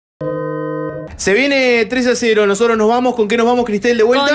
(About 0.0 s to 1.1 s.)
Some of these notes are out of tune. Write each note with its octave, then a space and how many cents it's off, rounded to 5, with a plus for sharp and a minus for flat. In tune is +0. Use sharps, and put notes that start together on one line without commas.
D#3 -20 C5 -40 D#5 +5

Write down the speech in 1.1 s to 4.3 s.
Se viene 3 a 0. Nosotros nos vamos. ¿Con qué nos vamos, Cristel, de vuelta?